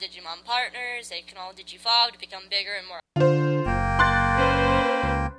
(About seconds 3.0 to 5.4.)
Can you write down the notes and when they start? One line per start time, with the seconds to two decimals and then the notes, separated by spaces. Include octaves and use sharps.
3.16 D3 F4 C5
3.66 F#1 A#3 G5
3.99 C6 F#6 A6
4.35 C#4 B4 C5
5.03 C#2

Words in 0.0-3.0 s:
Digimon partners. They can all Digivolve to become bigger and more